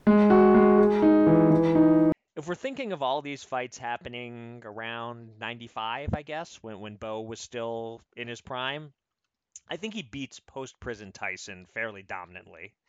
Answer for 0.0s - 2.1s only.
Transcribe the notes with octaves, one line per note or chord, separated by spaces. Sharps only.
G#3
F#4
G#3
G#4
D#4
E3
E3
D#4